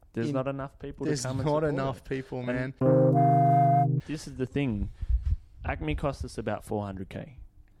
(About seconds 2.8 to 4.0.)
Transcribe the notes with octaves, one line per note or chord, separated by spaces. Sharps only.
C3 D#3 C5
F5